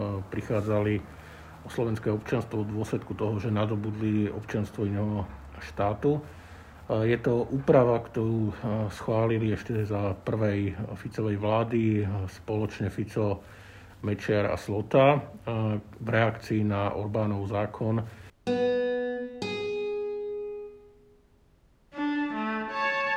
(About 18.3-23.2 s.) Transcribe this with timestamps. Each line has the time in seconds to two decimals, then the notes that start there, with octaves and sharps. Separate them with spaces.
18.47 B3
19.42 G#4
21.94 D4
22.33 A3
22.71 C#5 A5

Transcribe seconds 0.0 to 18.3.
prichádzali o slovenské občanstvo v dôsledku toho, že nadobudli občanstvo iného štátu. E, je to úprava, ktorú e, schválili ešte za prvej Ficovej vlády spoločne Fico, Mečiar a Slota v reakcii na Orbánov zákon,